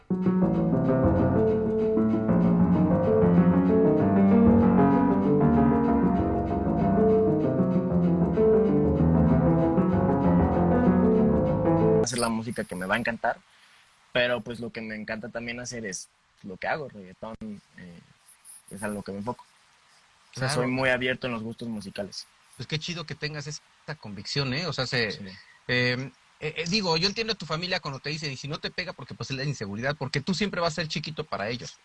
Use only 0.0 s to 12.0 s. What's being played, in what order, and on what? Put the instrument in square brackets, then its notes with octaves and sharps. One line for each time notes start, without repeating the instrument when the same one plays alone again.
[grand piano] F#3
F#3
A1
A1
C3
C3
F#1
C3
A3
A3
A3
A3
A2
A2
A#1
A#1
F#2
D#3
G#1
A3
F2
F#3
C#4
A3
D#3
G2
G3
A#3
F#1
F#2
C#3
B3
G3
D3
D#2
C#3
A#3
C#2
F#3
F#1
C#2
C#2
A1
G2
A3
A3
D#3
C3
F#3
F#3
F2
E3
C#2
A3
G3
D3
E1
E2
D2
C3
E3
E3
F#3
G1
C#3
F2
F1
F3
B3
F#3
A3
D2
G#1
G#1
E3
A3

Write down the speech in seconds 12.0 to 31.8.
a ser la música que me va a encantar, pero pues lo que me encanta también hacer es lo que hago, reggaetón, eh, es a lo que me enfoco. O sea, soy muy abierto en los gustos musicales. Pues qué chido que tengas esta convicción, ¿eh? O sea, se, em, eh, eh, digo, yo entiendo a tu familia cuando te dicen, y si no te pega, porque pues es la inseguridad, porque tú siempre vas a ser chiquito para ellos.